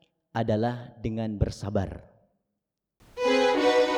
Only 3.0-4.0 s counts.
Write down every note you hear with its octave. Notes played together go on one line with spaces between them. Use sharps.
C4 G#4 B4
D4 D#4 F#4 B4